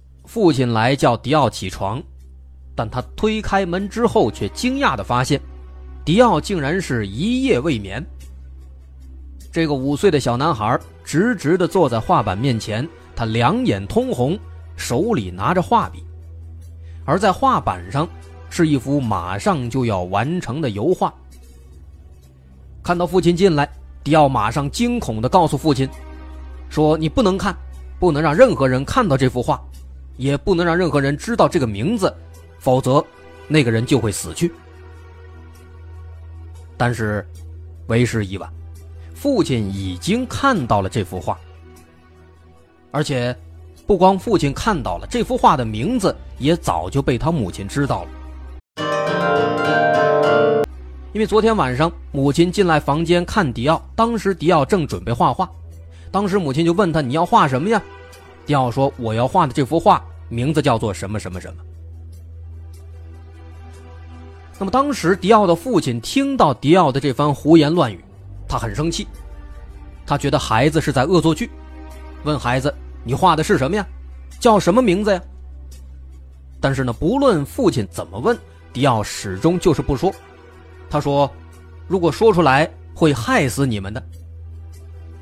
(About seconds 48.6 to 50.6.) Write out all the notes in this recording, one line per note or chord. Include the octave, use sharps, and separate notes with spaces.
D#3 G3 C4 D5
D#5
F2 D3 G3 C4 D#4 G5
F5
A#2 G3 C4
F5
D#3 A#3 D#4 G5
D3 G3 C4 D#4
A#2 A3 D4 F5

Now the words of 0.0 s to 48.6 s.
父亲来叫迪奥起床，但他推开门之后，却惊讶的发现，迪奥竟然是一夜未眠。这个五岁的小男孩直直的坐在画板面前，他两眼通红，手里拿着画笔，而在画板上是一幅马上就要完成的油画。看到父亲进来，迪奥马上惊恐的告诉父亲：“说你不能看，不能让任何人看到这幅画，也不能让任何人知道这个名字，否则那个人就会死去。”但是，为时已晚。父亲已经看到了这幅画，而且不光父亲看到了这幅画的名字，也早就被他母亲知道了。